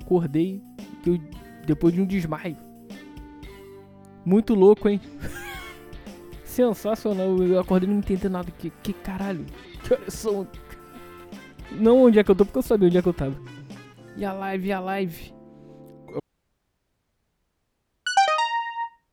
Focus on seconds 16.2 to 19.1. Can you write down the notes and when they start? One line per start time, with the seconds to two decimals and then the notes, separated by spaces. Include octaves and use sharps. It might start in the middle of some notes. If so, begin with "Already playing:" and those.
18.06 F#6
18.17 G5
18.28 D#5
18.38 A#5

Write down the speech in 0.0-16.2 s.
acordei eu, depois de um desmaio. Muito louco, hein? Sensacional, eu acordei não entendendo nada. Que, que caralho? Que horas são? Não onde é que eu tô, porque eu sabia onde é que eu tava. E a live, e a live. A